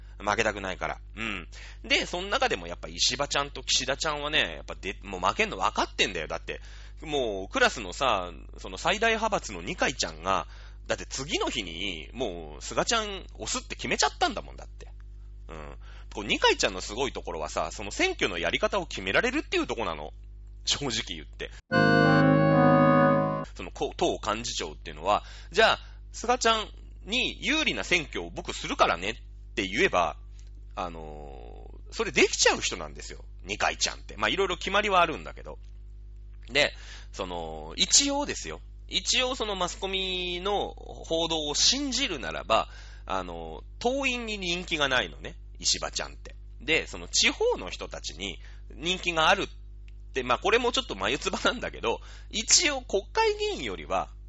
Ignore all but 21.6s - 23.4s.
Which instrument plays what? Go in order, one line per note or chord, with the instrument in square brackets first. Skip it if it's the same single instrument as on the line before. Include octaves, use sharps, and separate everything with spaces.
[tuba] G#1 [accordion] A#3 C5 F#6
[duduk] C4 [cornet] C#5
[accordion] G#3 [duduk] B3